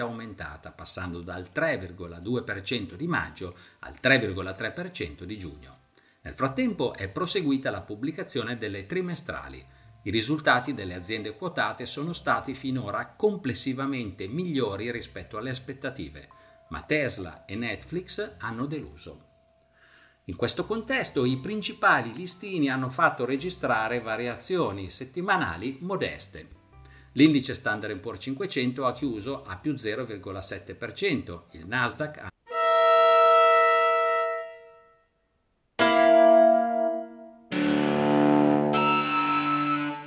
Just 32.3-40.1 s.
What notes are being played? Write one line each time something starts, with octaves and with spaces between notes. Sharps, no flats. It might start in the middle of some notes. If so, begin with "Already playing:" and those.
A#4 E5
A#3 E4 F5
D2 F#3 D4
D3 A#5 E6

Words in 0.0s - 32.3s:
aumentata, passando dal 3,2% di maggio al 3,3% di giugno. Nel frattempo è proseguita la pubblicazione delle trimestrali, i risultati delle aziende quotate sono stati finora complessivamente migliori rispetto alle aspettative, ma Tesla e Netflix hanno deluso. In questo contesto i principali listini hanno fatto registrare variazioni settimanali modeste. L'indice Standard Poor's 500 ha chiuso a più 0,7%, il Nasdaq a